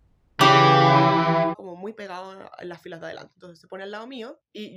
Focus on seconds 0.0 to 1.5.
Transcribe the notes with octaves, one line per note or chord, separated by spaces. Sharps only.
C#3 E3 G4